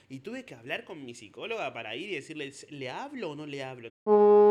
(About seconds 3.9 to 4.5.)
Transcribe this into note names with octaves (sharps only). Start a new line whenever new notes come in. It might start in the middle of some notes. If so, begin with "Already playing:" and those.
G#3